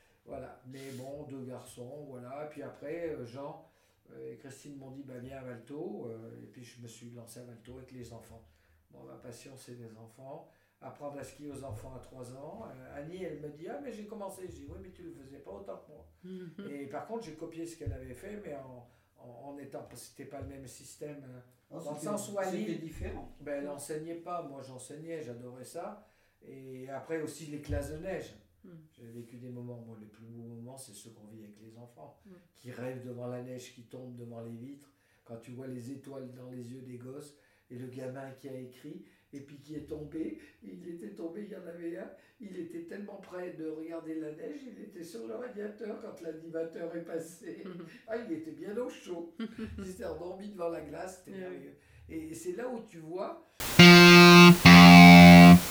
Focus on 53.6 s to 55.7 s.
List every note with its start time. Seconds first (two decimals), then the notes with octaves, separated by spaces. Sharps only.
53.79 F3
54.66 F2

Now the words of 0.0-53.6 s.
Voilà, mais bon, deux garçons, voilà. Puis après, euh, Jean et Christine m'ont dit, bah, viens à Valto. euh, et puis je me suis lancé à Valto avec les enfants. Bon, ma passion, c'est les enfants. Apprendre à skier aux enfants à 3 ans. Euh, Annie, elle me dit, ah, mais j'ai commencé. Je dis, oui, mais tu le faisais pas autant que moi. Mhm. Et par contre, j'ai copié ce qu'elle avait fait, mais en, en, en étant, parce que c'était pas le même système. euh, Oh, Dans le sens où C'était différent. ben, elle n'enseignait pas, moi j'enseignais, j'adorais ça. Et après aussi les classes de neige. Mm. J'ai vécu des moments, moi les plus beaux moments, c'est ceux qu'on vit avec les enfants, Mm. qui rêvent devant la neige qui tombe devant les vitres, quand tu vois les étoiles dans les yeux des gosses, et le gamin qui a écrit, et puis qui est tombé, il était tombé, il y en avait un, il était tellement près de regarder la neige, il était sur le radiateur quand l'animateur est passé. Ah, il était bien au chaud. Il s'était endormi devant la glace, c'était oui. merveilleux. Et c'est là où tu vois